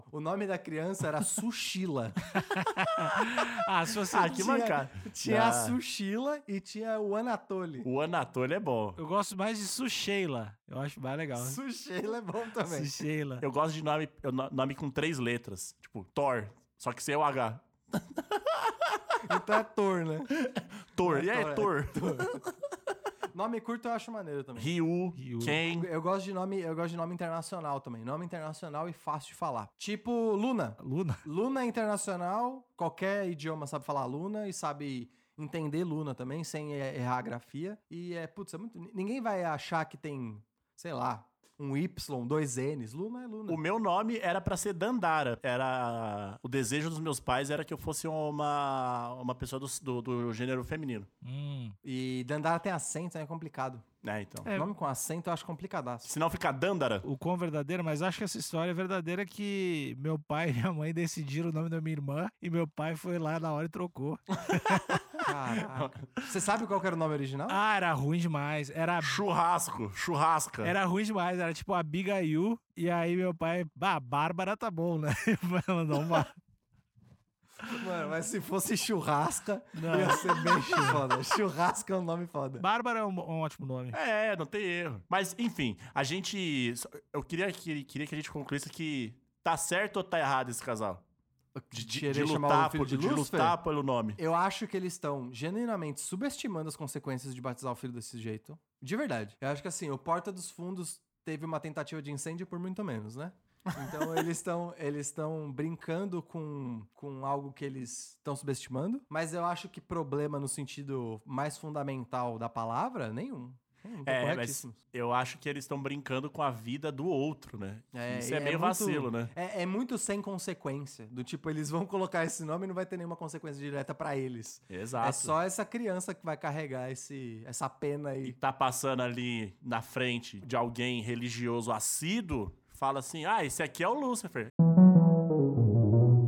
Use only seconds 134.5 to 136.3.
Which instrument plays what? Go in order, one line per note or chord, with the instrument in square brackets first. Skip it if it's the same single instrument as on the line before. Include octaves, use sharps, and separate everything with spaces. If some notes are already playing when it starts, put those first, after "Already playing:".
[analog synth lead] E3
F#3
E3
D#3
C#3
A#2
G#2
A#2
G#2
A#2
B2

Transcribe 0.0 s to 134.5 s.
O nome da criança era Sushila. Ah, se você. Ah, que mancada. Tinha Ah. a Sushila e tinha o Anatoly. O Anatoly é bom. Eu gosto mais de Susheila. Eu acho mais legal. Sushila é bom também. Susheila. Eu gosto de nome, nome com três letras. Tipo, Thor. Só que sem o H. Então é Thor, né? Thor. É E aí, Thor? Thor, Nome curto eu acho maneiro também. Ryu, Ryu. Ken. Eu gosto de nome, eu gosto de nome internacional também. Nome internacional e fácil de falar. Tipo Luna. Luna. Luna é internacional, qualquer idioma sabe falar Luna e sabe entender Luna também, sem er- errar a grafia. E é, putz, é muito. Ninguém vai achar que tem, sei lá, um Y, dois N's. Luna é Luna. O meu nome era pra ser Dandara. Era. O desejo dos meus pais era que eu fosse uma, uma pessoa do, do, do gênero feminino. Hum. E Dandara tem acento, né? É complicado. É, então. É. Nome com acento eu acho complicadaço. Se não ficar Dandara. O quão verdadeiro, mas acho que essa história é verdadeira que meu pai e minha mãe decidiram o nome da minha irmã e meu pai foi lá na hora e trocou. Caraca. Você sabe qual era o nome original? Ah, era ruim demais. Era Churrasco, churrasca. Era ruim demais, era tipo Abigail. E aí meu pai, bah, Bárbara tá bom, né? Vai mandar uma. Mano, mas se fosse churrasca, ia ser bem foda. Churrasca é um nome foda. Bárbara é um, um ótimo nome. É, não tem erro. Mas, enfim, a gente. Eu queria que, queria que a gente concluísse que tá certo ou tá errado esse casal? De, de, de lutar, o filho por- de de lutar pelo nome. Eu acho que eles estão genuinamente subestimando as consequências de batizar o filho desse jeito. De verdade. Eu acho que assim, o Porta dos Fundos teve uma tentativa de incêndio por muito menos, né? Então eles estão eles estão brincando com, com algo que eles estão subestimando, mas eu acho que problema no sentido mais fundamental da palavra, nenhum. Nenhum, tô É, mas eu acho que eles estão brincando com a vida do outro, né? Isso e é, meio muito- vacilo, né? É, é muito sem consequência. Do tipo, eles vão colocar esse nome e não vai ter nenhuma consequência direta pra eles. Exato. É só essa criança que vai carregar esse, essa pena E aí. tá passando ali na frente de alguém religioso assíduo, fala assim: ah, esse aqui é o Lúcifer.